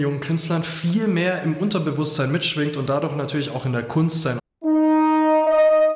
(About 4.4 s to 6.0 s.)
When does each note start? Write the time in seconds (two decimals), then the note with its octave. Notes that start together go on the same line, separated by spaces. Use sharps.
4.64 D#4
5.46 D#5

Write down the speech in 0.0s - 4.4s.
jungen Künstlern viel mehr im Unterbewusstsein mitschwingt und dadurch natürlich auch in der Kunst seinen